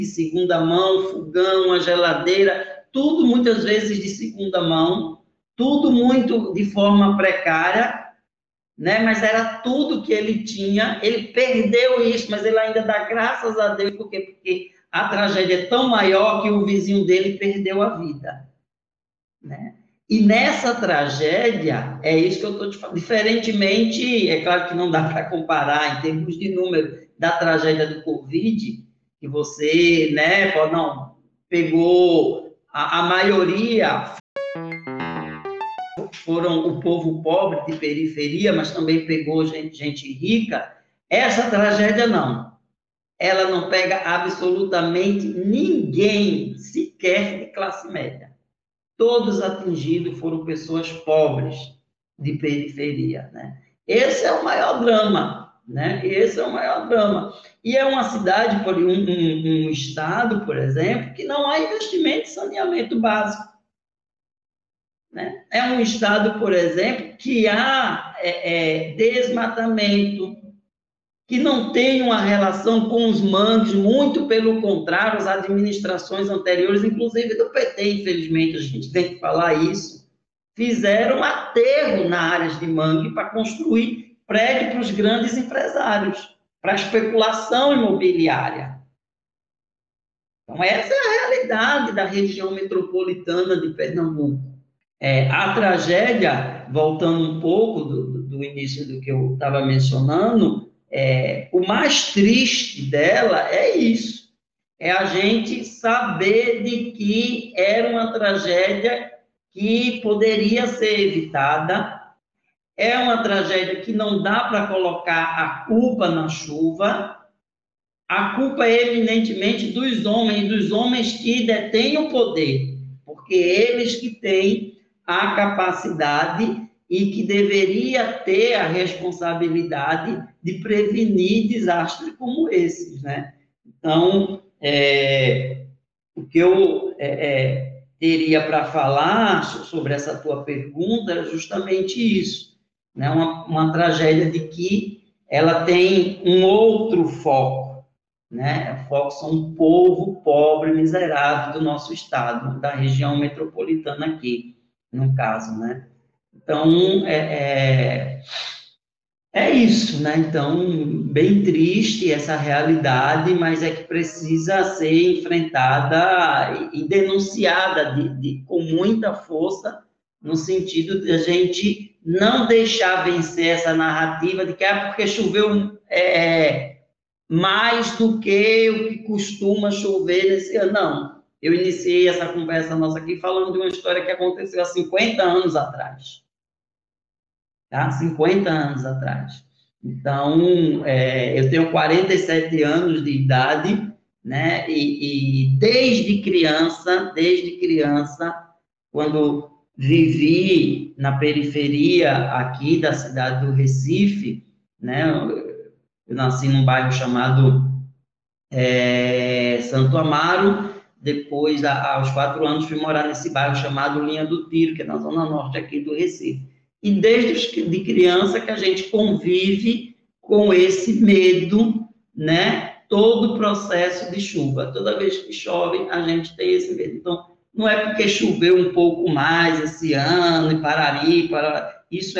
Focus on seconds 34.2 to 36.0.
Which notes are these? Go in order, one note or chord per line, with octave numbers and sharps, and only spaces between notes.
C#5
E3
C7
C3
E2
D#2
G4
A5
F#5